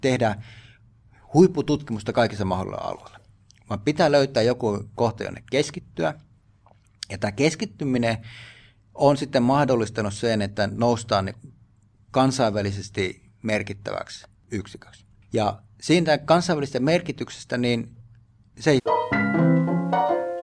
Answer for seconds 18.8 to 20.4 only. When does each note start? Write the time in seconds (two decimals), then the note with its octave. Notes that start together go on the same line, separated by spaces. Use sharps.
18.86 A#4 B4 D#5 A#5 B5
19.11 C#2 C#3 F6 B6
19.34 E3 C4
19.67 F3 C#4
19.92 C#5 D5 F#5 A#5
20.09 F4 C5